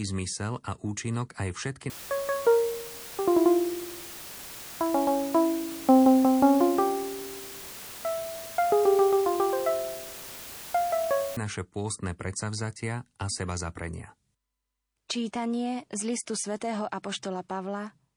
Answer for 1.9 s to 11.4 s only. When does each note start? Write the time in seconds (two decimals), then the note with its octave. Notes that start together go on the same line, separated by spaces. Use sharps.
2.11 C#5
2.29 C#5
2.47 A#4
3.19 G4
3.27 F4
3.36 E4
3.46 F4
4.81 E4
4.94 C#4
5.07 C#4
5.34 E4
5.89 C4
6.06 C4
6.25 C4
6.42 C#4
6.61 F4
6.78 G4
8.05 E5
8.58 F5
8.72 G#4
8.85 G4
8.99 G4
9.13 G4
9.26 F4
9.40 G4
9.53 C5
9.66 E5
10.74 F5
10.92 E5
11.11 C#5